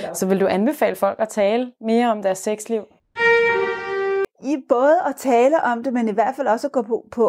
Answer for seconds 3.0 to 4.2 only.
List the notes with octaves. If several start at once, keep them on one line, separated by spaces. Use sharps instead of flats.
A#4
G4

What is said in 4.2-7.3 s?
I både at tale om det, men i hvert fald også at gå på, på